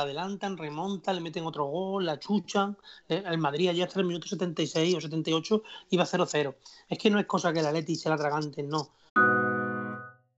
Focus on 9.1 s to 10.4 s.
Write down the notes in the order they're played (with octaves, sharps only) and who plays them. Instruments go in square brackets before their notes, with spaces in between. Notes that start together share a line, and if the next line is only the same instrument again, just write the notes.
[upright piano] G#2 B2 [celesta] D#6 F#6